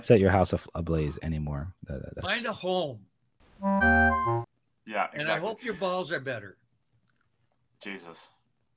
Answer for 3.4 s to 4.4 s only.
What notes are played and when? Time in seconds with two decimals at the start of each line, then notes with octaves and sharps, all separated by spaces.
3.61 G3
3.81 D#2 G5
4.11 C6
4.26 A#2